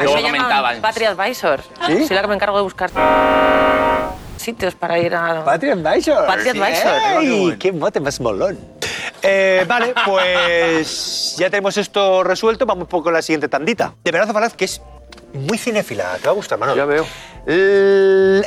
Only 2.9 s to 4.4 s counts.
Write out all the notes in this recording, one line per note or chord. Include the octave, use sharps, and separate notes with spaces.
C#3 F#3 A#3 C4 C#4 D#4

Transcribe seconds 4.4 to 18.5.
sitios para ir a... Patria Advisor. Patria Advisor. ¡Ey! ¡Qué mote más molón! Eh, vale, pues ya tenemos esto resuelto. Vamos un poco con la siguiente tandita. De verdad, Falaz, que es muy cinéfila. Te va a gustar, Manolo. Ya veo. El